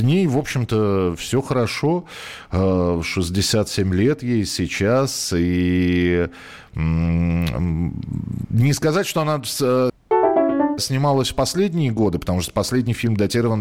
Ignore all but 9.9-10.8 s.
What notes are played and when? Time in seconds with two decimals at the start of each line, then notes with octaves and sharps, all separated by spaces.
10.11 F#4 A4
10.23 E4 G4
10.36 C#4 E4
10.49 C#4
10.60 D4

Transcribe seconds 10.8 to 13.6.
снималась в последние годы, потому что последний фильм датирован